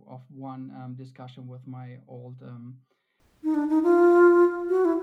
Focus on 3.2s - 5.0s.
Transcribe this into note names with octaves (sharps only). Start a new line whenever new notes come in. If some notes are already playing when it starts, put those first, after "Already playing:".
D#4
D4
D#4
F4
F#4
E4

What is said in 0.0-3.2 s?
of one um, discussion with my old um,